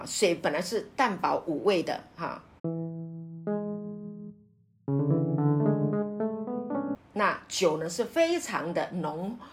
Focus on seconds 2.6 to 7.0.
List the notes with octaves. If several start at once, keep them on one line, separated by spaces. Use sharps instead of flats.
E3
G#3
C#3
D3
E3
D3
A3
G#3
G#3
A3
B3
D4
C#4